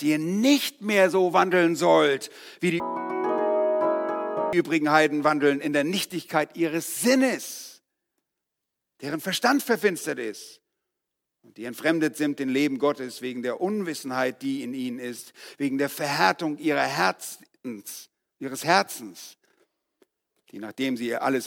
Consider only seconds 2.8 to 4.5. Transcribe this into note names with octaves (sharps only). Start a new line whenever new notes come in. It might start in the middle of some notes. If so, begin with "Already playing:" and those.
Already playing: F#3 B3 C#4 E4 G#4
F#4
F#4
A#3 D#4 G#4
G#4
G#3 C#4 E4
G#4
F#3 A#3 D#4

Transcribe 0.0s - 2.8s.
ihr nicht mehr so wandeln sollt, wie die